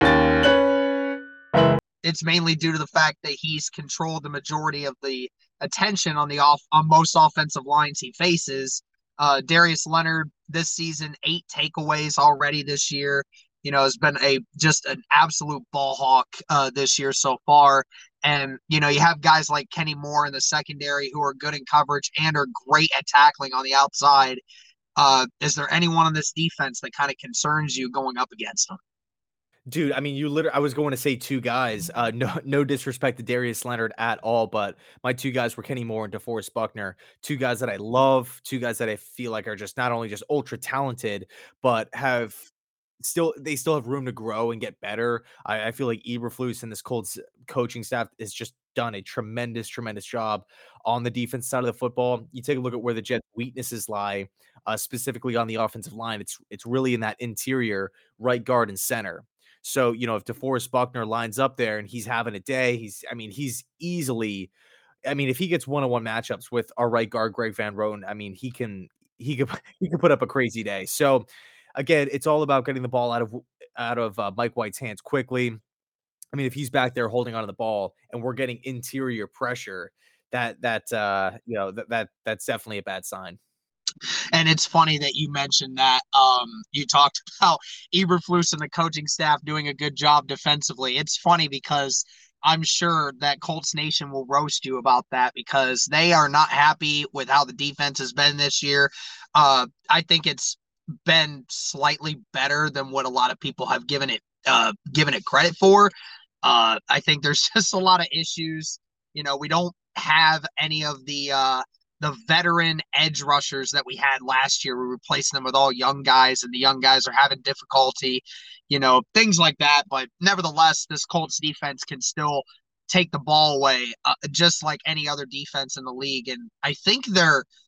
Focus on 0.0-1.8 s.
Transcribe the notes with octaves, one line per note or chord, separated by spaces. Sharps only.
D#2 C#4 A6
C#4 B4 C#5 F#6 F#7
F#1 E3 G#3 E5 F#7